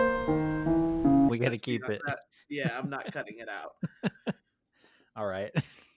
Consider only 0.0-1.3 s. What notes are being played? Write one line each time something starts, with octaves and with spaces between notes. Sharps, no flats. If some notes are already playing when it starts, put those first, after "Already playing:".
Already playing: A#3 C5
D#3
E3
C#3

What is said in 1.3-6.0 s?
We got to keep it. That, yeah, I'm not cutting it out. All right.